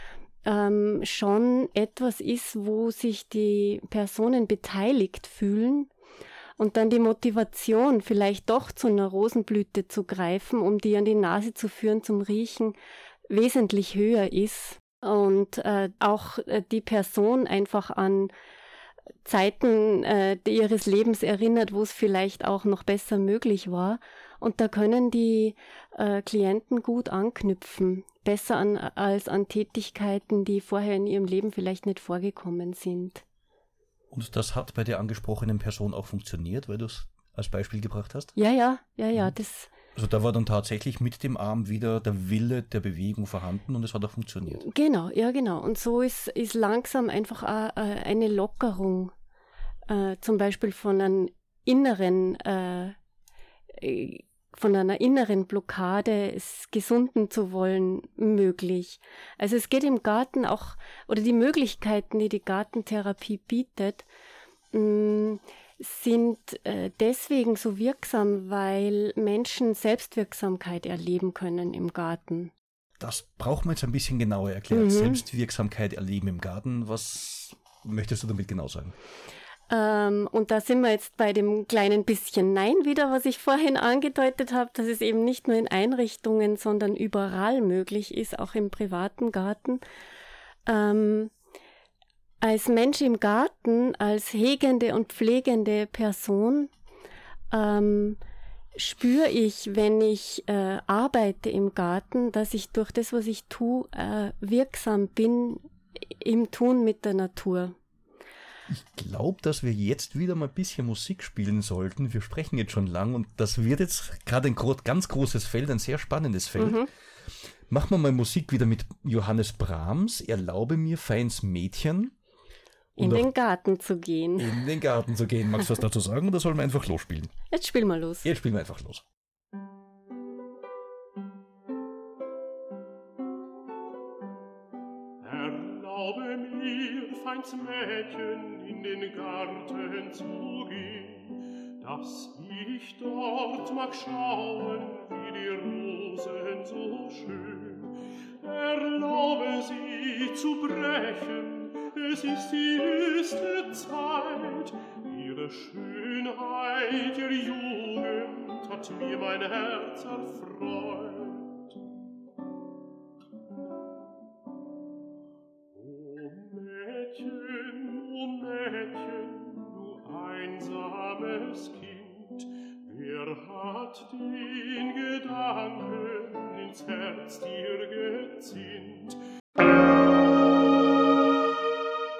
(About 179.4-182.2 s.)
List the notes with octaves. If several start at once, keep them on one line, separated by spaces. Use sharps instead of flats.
D#2 F3 G3 C#4 A#4 D#5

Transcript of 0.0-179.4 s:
ähm, schon etwas ist, wo sich die Personen beteiligt fühlen und dann die Motivation, vielleicht doch zu einer Rosenblüte zu greifen, um die an die Nase zu führen zum Riechen, wesentlich höher ist und äh, auch äh, die Person einfach an Zeiten äh, ihres Lebens erinnert, wo es vielleicht auch noch besser möglich war. Und da können die äh, Klienten gut anknüpfen, besser an, als an Tätigkeiten, die vorher in ihrem Leben vielleicht nicht vorgekommen sind. Und das hat bei der angesprochenen Person auch funktioniert, weil du es als Beispiel gebracht hast? Ja, ja, ja, ja, mhm. das also da war dann tatsächlich mit dem Arm wieder der Wille der Bewegung vorhanden und es hat auch funktioniert. Genau, ja genau. Und so ist, ist langsam einfach eine Lockerung, äh, zum Beispiel von einem inneren, äh, von einer inneren Blockade, es gesunden zu wollen, möglich. Also es geht im Garten auch, oder die Möglichkeiten, die die Gartentherapie bietet, mm, sind äh, deswegen so wirksam, weil Menschen Selbstwirksamkeit erleben können im Garten. Das braucht man jetzt ein bisschen genauer erklärt. Mhm. Selbstwirksamkeit erleben im Garten. Was möchtest du damit genau sagen? Ähm, und da sind wir jetzt bei dem kleinen bisschen Nein wieder, was ich vorhin angedeutet habe, dass es eben nicht nur in Einrichtungen, sondern überall möglich ist, auch im privaten Garten. Ähm, als Mensch im Garten, als hegende und pflegende Person, ähm, spüre ich, wenn ich äh, arbeite im Garten, dass ich durch das, was ich tue, äh, wirksam bin im Tun mit der Natur. Ich glaube, dass wir jetzt wieder mal ein bisschen Musik spielen sollten. Wir sprechen jetzt schon lang und das wird jetzt gerade ein ganz großes Feld, ein sehr spannendes Feld. Mhm. Machen wir mal Musik wieder mit Johannes Brahms. Erlaube mir feins Mädchen in den Garten zu gehen. In den Garten zu gehen. Magst du was dazu sagen oder sollen wir einfach losspielen? Jetzt spielen wir los. Jetzt spielen wir einfach los. Mir, feins Mädchen, in den Garten zu gehen, dass ich dort mag schauen, wie die Rosen so schön. Erlaube sie zu brechen, es ist die höchste Zeit. Ihre Schönheit, ihre Jugend hat mir mein Herz erfreut. Einsames Kind, wer hat den Gedanken ins Herz dir gezinnt?